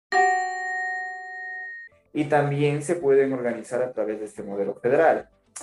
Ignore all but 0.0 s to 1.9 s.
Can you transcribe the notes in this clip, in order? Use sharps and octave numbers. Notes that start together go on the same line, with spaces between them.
F#4 G4 A#6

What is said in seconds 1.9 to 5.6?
y también se pueden organizar a través de este modelo federal.